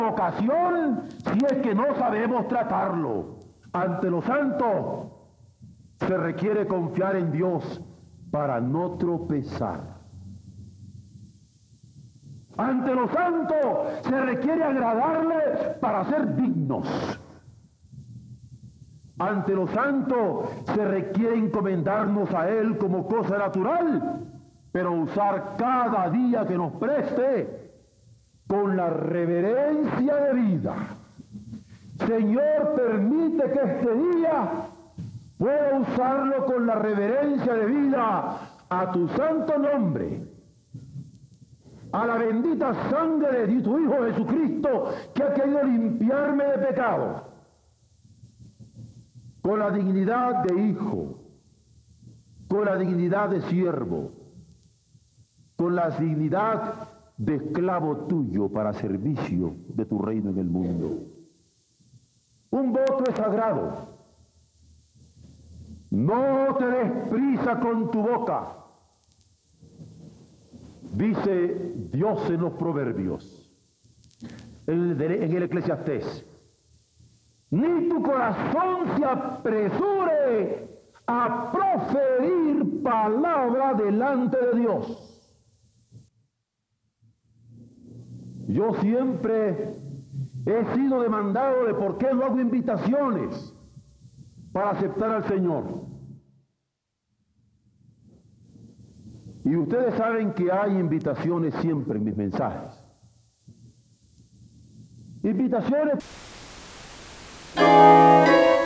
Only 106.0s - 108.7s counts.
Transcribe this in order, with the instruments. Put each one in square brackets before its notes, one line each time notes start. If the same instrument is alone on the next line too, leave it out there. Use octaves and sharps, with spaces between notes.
[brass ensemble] E3 C#4 D#4 [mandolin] F4 G#4 D5
[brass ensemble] E4 C5 C#5 [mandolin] A#5 B5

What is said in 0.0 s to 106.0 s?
vocación, si es que no sabemos tratarlo. Ante los santos se requiere confiar en Dios para no tropezar. Ante los santos se requiere agradarle para ser dignos. Ante lo santo se requiere encomendarnos a Él como cosa natural, pero usar cada día que nos preste con la reverencia de vida. Señor, permite que este día pueda usarlo con la reverencia de vida a tu santo nombre, a la bendita sangre de tu Hijo Jesucristo que ha querido limpiarme de pecado con la dignidad de hijo, con la dignidad de siervo, con la dignidad de esclavo tuyo para servicio de tu reino en el mundo. Un voto es sagrado. No te des prisa con tu boca. Dice Dios en los proverbios, en el, Eclesiastés ni tu corazón se apresure a proferir palabra delante de Dios. Yo siempre he sido demandado de por qué no hago invitaciones para aceptar al Señor. Y ustedes saben que hay invitaciones siempre en mis mensajes. Invitaciones